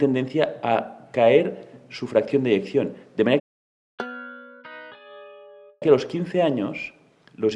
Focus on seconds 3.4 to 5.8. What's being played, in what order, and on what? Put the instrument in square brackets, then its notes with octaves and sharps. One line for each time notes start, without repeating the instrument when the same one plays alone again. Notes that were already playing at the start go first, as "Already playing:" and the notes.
[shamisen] B3 [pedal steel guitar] B4 C#5 F6
[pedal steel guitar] D#4 B4 D#5
G#4 D5 G#5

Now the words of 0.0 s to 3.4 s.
tendencia a caer su fracción de eyección. De manera